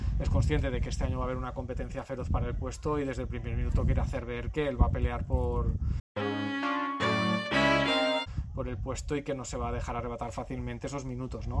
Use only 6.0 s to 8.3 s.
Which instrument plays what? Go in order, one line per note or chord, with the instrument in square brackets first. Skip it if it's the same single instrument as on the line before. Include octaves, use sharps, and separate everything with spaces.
[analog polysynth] G#2 [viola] C#4
[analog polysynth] D4 F4 [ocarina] C#6
[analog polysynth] F#2 A2 [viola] D5
[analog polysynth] C#2 G#3 B5 [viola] C#4 E4 [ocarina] D5
[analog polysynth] C4 A#4 [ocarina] D#5 [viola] F5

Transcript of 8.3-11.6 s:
por el puesto y que no se va a dejar arrebatar fácilmente esos minutos, ¿no?